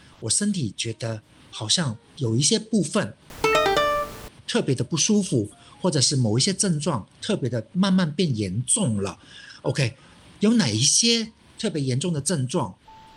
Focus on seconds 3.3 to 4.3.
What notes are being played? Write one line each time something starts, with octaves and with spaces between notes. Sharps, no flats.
A4
D#5
G4
D5